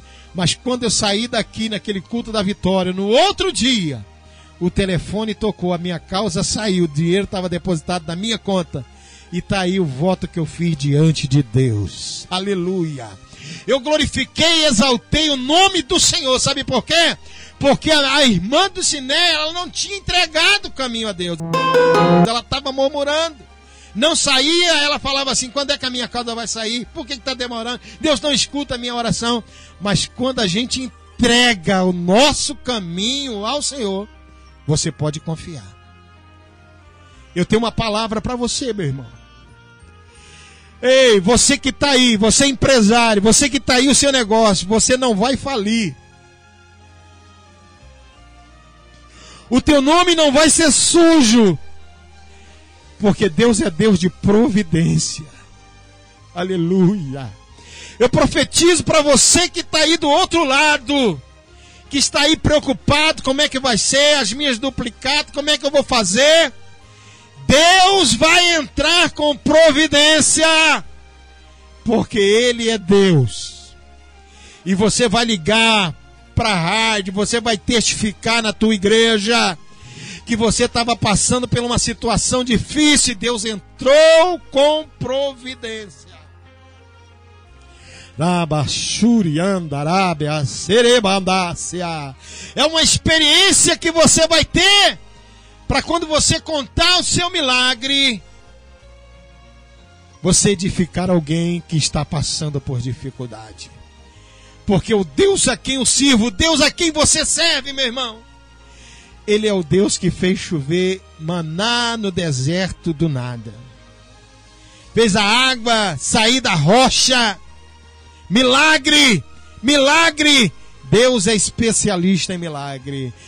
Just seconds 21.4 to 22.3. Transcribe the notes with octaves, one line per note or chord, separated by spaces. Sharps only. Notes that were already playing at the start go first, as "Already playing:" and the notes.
Already playing: E3
C5
B4
F3 G#4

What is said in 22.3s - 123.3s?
Ela estava murmurando. Não saía, ela falava assim: quando é que a minha causa vai sair? Por que está demorando? Deus não escuta a minha oração. Mas quando a gente entrega o nosso caminho ao Senhor, você pode confiar. Eu tenho uma palavra para você, meu irmão. Ei, você que está aí, você é empresário, você que está aí o seu negócio, você não vai falir. O teu nome não vai ser sujo, porque Deus é Deus de providência. Aleluia. Eu profetizo para você que está aí do outro lado, que está aí preocupado, como é que vai ser, as minhas duplicadas, como é que eu vou fazer? Deus vai entrar com providência, porque Ele é Deus. E você vai ligar para a rádio, você vai testificar na tua igreja que você estava passando por uma situação difícil e Deus entrou com providência. É uma experiência que você vai ter para quando você contar o seu milagre, você edificar alguém que está passando por dificuldade. Porque o Deus a quem eu sirvo, o Deus a quem você serve, meu irmão, Ele é o Deus que fez chover maná no deserto do nada. Fez a água sair da rocha. Milagre! Milagre! Deus é especialista em milagre.